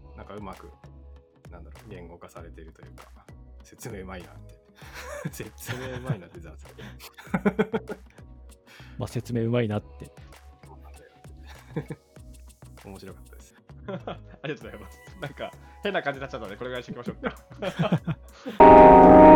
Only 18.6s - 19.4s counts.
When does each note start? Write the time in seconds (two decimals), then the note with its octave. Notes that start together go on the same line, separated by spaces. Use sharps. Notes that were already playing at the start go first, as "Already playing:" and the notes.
Already playing: F#2 C3 D#4 F#4 G#4
18.78 D#3
19.03 F#2